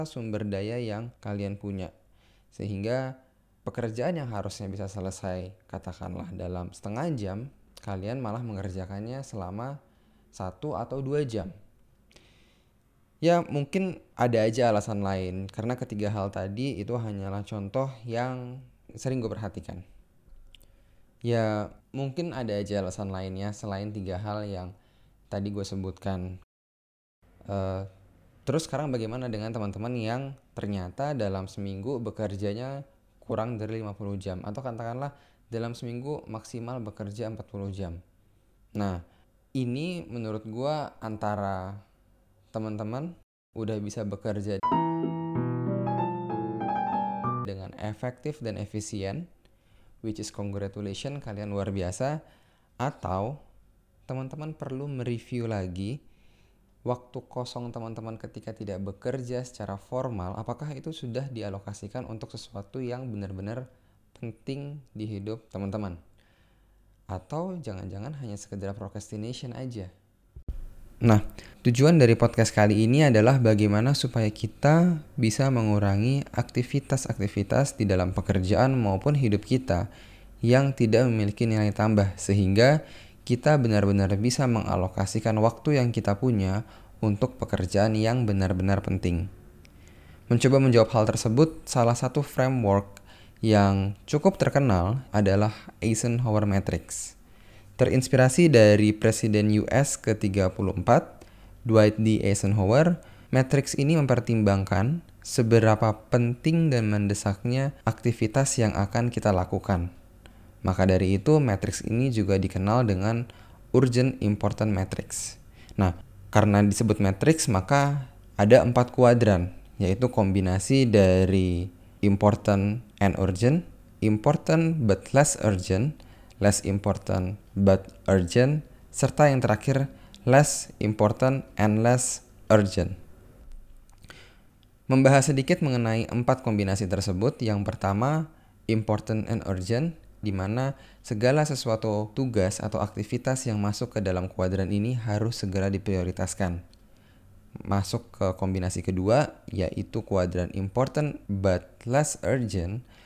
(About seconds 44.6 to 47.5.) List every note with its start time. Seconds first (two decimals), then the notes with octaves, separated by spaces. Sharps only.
44.63 B5
44.72 E3 A#5
45.03 E3
45.35 B2
45.66 G3
45.86 G#5
45.98 F3 A5
46.29 A2 G#5
46.61 G3 G5
46.68 G#5
46.75 G5
46.87 A5
46.92 G3 G#5
47.24 B2 D6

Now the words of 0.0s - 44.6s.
sumber daya yang kalian punya. Sehingga pekerjaan yang harusnya bisa selesai katakanlah dalam setengah jam kalian malah mengerjakannya selama satu atau dua jam. Ya mungkin ada aja alasan lain karena ketiga hal tadi itu hanyalah contoh yang sering gue perhatikan. Ya mungkin ada aja alasan lainnya selain tiga hal yang tadi gue sebutkan. Uh, terus sekarang bagaimana dengan teman-teman yang ternyata dalam seminggu bekerjanya kurang dari 50 jam atau katakanlah dalam seminggu maksimal bekerja 40 jam. Nah, ini menurut gue antara teman-teman udah bisa bekerja